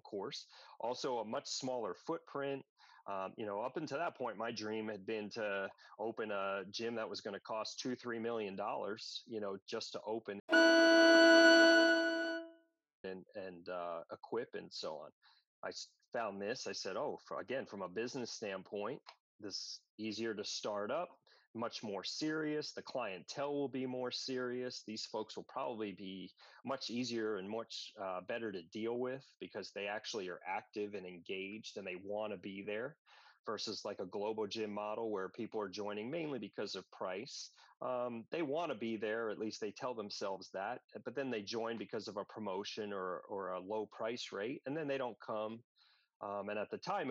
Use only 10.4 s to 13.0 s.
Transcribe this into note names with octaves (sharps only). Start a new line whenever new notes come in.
E4 F#6